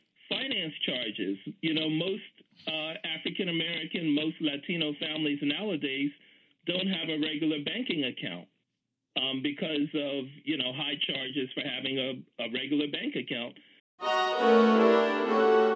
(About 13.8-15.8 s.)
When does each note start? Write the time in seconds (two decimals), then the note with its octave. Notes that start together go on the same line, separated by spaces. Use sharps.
14.03 F#4 D#5 A#5
14.36 A3 C#4 F#4 A#4 B4
14.78 D4 E4 G4 A#4
15.28 A3 C#4 F#4 G4 A4